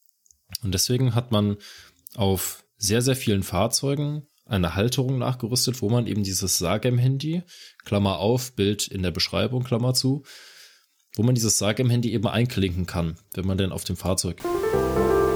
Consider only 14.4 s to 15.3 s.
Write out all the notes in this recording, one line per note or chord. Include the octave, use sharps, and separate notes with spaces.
F4
G4
A4
C2 G4 B4
G3 F4 A4
G4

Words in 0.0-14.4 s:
Und deswegen hat man auf sehr, sehr vielen Fahrzeugen eine Halterung nachgerüstet, wo man eben dieses Sagem-Handy, Klammer auf, Bild in der Beschreibung, Klammer zu, wo man dieses Sarg im Handy eben einklinken kann, wenn man denn auf dem Fahrzeug